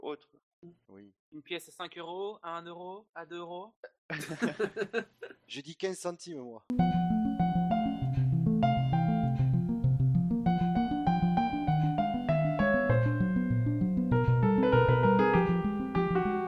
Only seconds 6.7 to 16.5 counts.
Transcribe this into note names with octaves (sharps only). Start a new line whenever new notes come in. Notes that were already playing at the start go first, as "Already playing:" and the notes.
Already playing: B3
F3 F#5
F3
A3
C#4
F3 F#5
F3
A3 F5
C#4
C3
C3
E3
A3
C3 F5
C3
E3 G5
A3
C3
C3
F3
A#3
C3
C3
F3
A#3
F3 F#5
F3
A#3 F#5
D4
F3 G5
F3
A#3 G5
D4
D#3 F#5
D4
G#3 F5
B3
D#3 E5
D4
G#3 C#5
B3
A#2 C5
D4
F#3
B3
A#2
D4
F#3
B3
B2 A#4
B2
G3 A4
C4 B4
B2 A#4
B2 B4
G3 A#4
C4 G#4
F3 G4
F3
G#3
C4
F3 G4
F3 F#4
G#3